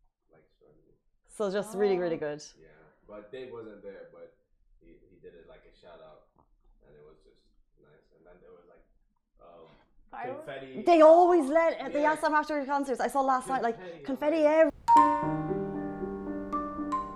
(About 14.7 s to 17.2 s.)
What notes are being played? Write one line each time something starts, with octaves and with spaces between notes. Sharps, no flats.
A#5
D4 C6
D#3
G3
D4
G3
D4
D4 D6
D4
C6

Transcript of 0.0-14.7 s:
like Stormzy. So just really, really Oh. good. Yeah, but Dave wasn't there, but he, he did it like a shout out, and it was just nice. And then there was like um, Fireworks? confetti. They always let at the Yeah. Yasalam After concerts. I saw last night like Confetti confetti everywhere.